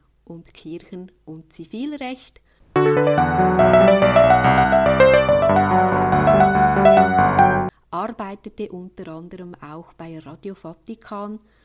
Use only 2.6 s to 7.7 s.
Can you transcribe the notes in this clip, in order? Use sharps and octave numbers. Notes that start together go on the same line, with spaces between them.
D3 F#4
A4
D3 B4
D5
E2 F#5
F#3
B1 E5
E5
G3
D5
B1 D5
E5
B1
F#5
C2
F#5
C2
E5
C2 D5
C5
C2
D5
G1 D5
E5
G2
F#5
F#3
G1
D2 F#5
E5
G3
F#5
D2
G3
E5
F#2 F#5
G1
F#3 G5